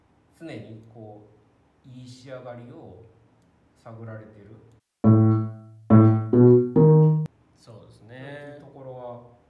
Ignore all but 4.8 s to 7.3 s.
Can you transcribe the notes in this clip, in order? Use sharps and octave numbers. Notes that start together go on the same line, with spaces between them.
A2
A2
B2
D#3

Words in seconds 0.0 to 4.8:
常にこういい仕上がりを探られてる、